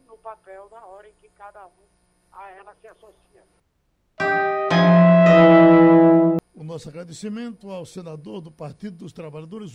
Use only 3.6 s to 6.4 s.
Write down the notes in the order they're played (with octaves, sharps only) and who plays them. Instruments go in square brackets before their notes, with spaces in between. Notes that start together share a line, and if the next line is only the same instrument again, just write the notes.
[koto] G4 [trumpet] D#5
[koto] F3 F#3 G#5 [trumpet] E5
[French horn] E3 [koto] D#5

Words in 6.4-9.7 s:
O nosso agradecimento ao senador do Partido dos Trabalhadores,